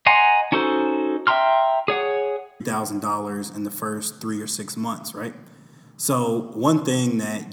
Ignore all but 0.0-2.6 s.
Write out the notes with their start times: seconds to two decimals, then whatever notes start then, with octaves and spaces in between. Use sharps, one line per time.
0.06 D#5 F#5 G#5 A#5 C6
0.52 C#4 D#4 F#4 A4 C5
1.27 E5 G5 A#5 C6 F6
1.88 G#4 C#5 F#5